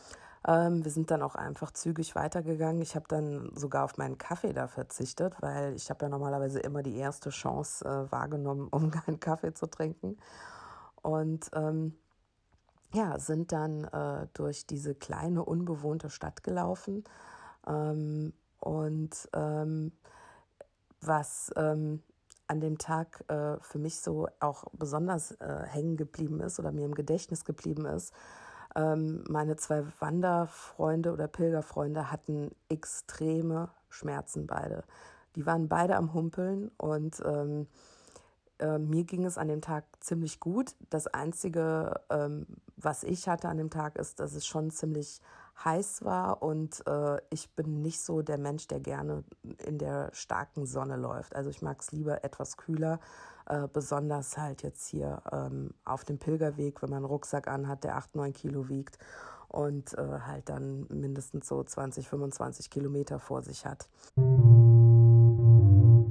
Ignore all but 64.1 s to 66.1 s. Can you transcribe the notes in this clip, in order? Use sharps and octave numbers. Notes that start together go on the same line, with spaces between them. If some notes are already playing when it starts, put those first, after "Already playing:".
C3
A#2
A#2
G2
A#2